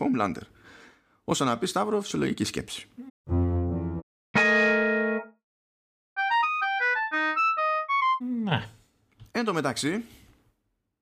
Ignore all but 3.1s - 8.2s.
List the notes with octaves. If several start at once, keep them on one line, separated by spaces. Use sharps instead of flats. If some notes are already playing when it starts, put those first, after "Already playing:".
F2
E2
A3 A#4 D#5 G#5
G5
A#5
D#6
G5
B4
A5
D#4
E6
D#5
C#6
C6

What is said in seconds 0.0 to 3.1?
Homelander. Όσο να πει Σταύρο φυσιολογική σκέψη.